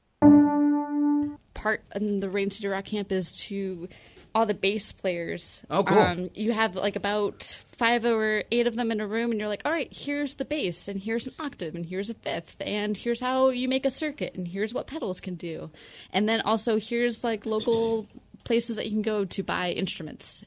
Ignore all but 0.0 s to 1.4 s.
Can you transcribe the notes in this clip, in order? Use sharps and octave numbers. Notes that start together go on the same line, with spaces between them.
D4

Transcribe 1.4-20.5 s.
part in the Rain City Rock Camp is to all the bass players. Oh, cool. Um, you have like about five or eight of them in a room, and you're like, all right, here's the bass, and here's an octave, and here's a fifth, and here's how you make a circuit, and here's what pedals can do. And then also here's like local places that you can go to buy instruments.